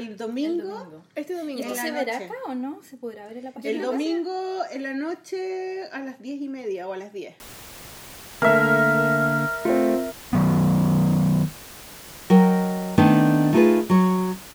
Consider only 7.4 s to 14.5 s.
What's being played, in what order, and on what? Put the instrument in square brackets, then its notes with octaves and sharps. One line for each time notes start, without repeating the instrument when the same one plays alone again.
[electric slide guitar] D3 A#3 [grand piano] A3 [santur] A#4 E5 [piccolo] F6
[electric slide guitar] A3 [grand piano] C4 F4
[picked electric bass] D#3 F#3 B3
[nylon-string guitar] F#3 A#4 D#5 G5
D#3 A3 B3 C4 D4 D#4
A3 D#4 F4 G4 G#4 B4
F#3 C#5